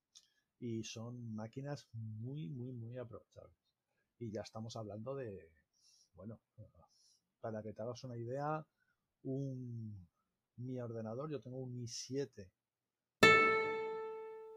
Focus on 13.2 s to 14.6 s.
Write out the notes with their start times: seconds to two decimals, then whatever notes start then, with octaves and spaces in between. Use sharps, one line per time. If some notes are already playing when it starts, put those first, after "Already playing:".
13.23 A4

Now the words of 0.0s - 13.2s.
Y son máquinas muy, muy, muy aprovechables. Y ya estamos hablando de, bueno, para que te hagas una idea, un, mi ordenador, yo tengo un i7